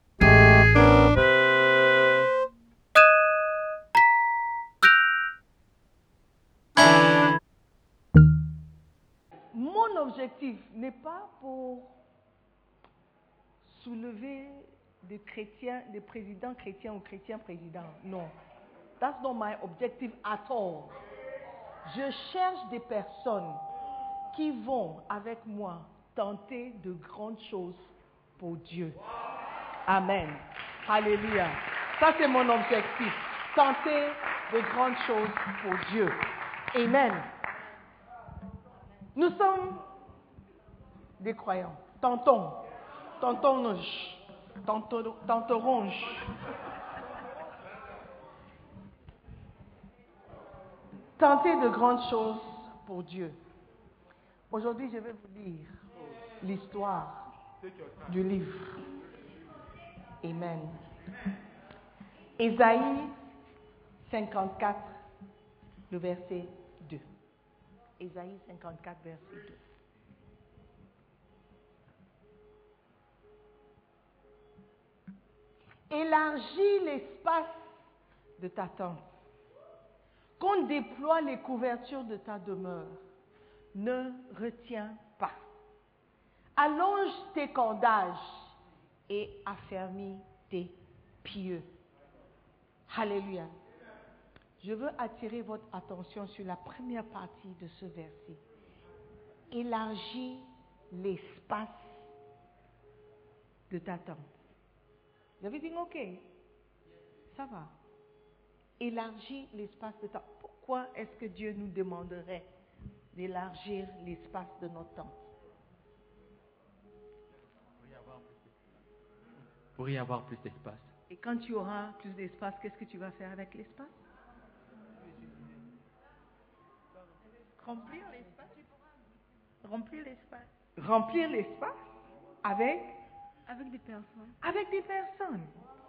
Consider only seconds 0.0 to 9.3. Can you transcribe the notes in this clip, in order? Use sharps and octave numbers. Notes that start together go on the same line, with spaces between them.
A1 G#3 A3 G4 G#4
B3 C#4 D4 A#4
C3 A#3 B4 C5
D#5 D#6 F#6 G#6 D#7 E7
A#5 B6
E6 F#6 G6 A#6 D7 F7
D3 E3 C#4 D4 E4 A#5 B5 G#6
D#2 D#3 F6